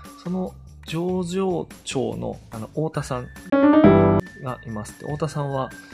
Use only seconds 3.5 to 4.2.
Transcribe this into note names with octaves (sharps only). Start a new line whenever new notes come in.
C#4
D4
D#4
G1 G2 E3 G3 E4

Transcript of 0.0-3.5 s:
その醸造長のあの、太田さん